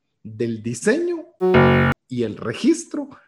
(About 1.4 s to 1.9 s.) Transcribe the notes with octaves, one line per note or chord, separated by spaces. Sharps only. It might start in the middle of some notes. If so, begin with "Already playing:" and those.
Already playing: F#3
F#1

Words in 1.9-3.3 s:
y el registro